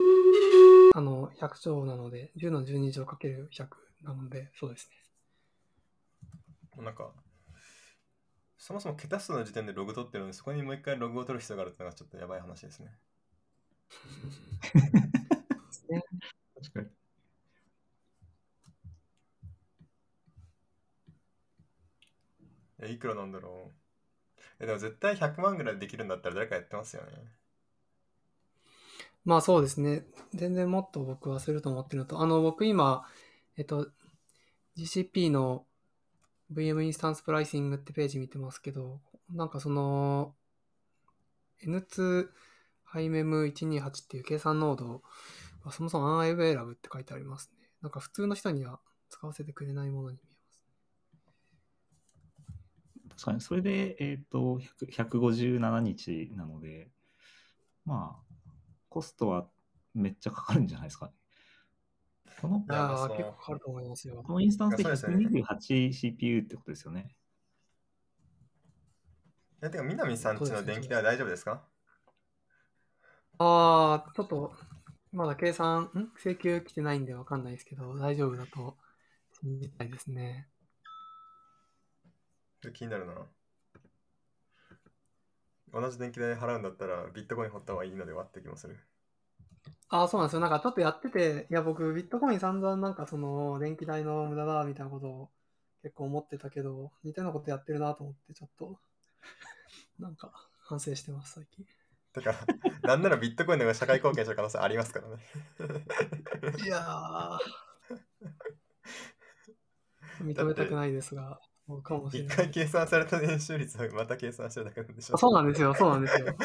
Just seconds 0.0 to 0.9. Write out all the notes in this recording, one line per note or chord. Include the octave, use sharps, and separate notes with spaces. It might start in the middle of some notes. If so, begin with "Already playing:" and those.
Already playing: F#4
G#4
G4
F#4